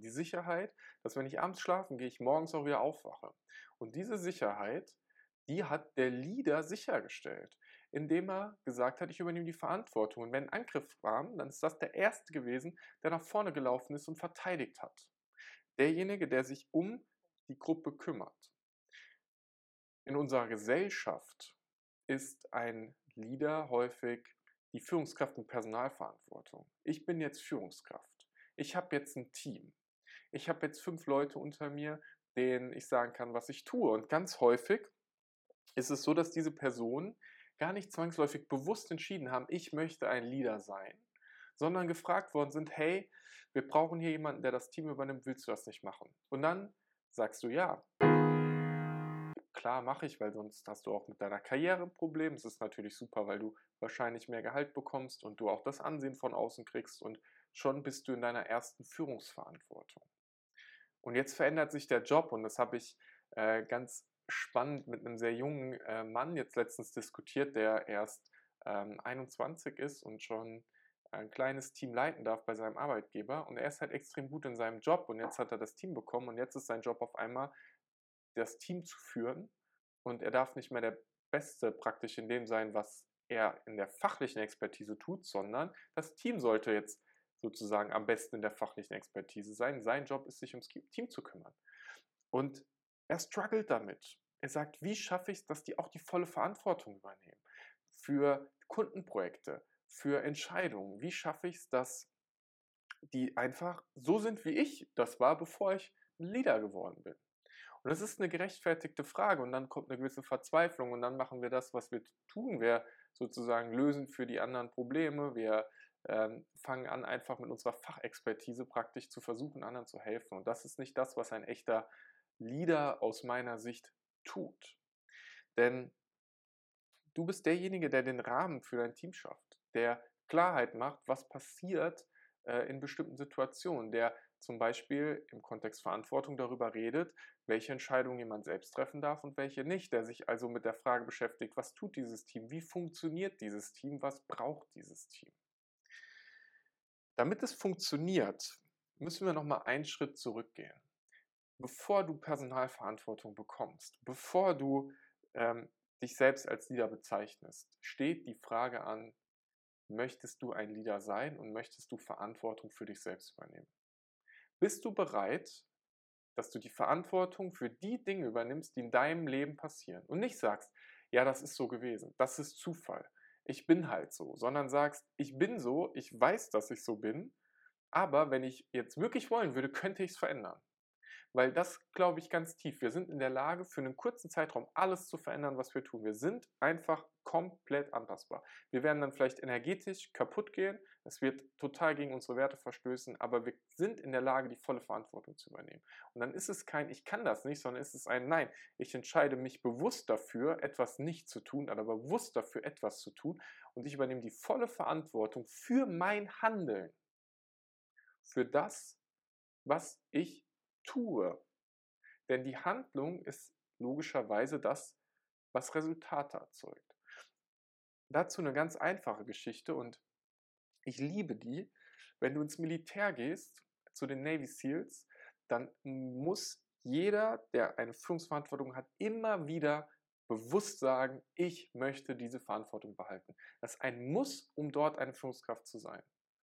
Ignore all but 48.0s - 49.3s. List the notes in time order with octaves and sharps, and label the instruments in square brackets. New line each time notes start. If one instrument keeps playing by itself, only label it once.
[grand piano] D#3 B3 F4 G#4